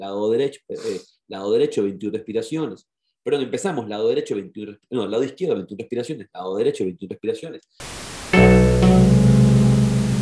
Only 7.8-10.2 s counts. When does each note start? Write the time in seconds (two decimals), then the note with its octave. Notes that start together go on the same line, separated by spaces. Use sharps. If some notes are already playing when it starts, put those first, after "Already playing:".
8.33 B1 F#3 A4
8.82 C3 F#3 G#3